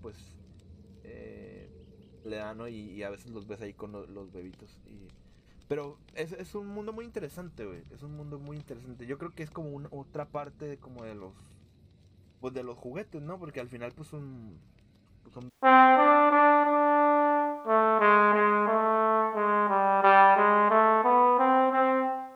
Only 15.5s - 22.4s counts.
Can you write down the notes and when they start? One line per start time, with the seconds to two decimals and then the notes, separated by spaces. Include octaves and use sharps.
15.64 C4
15.97 D4
16.31 D4
16.65 D4
17.67 A3
18.00 G#3
18.33 G#3
18.67 A3
19.35 G#3
19.69 G3
20.03 G3
20.37 G#3
20.70 A3
21.04 B3
21.38 C4
21.72 C4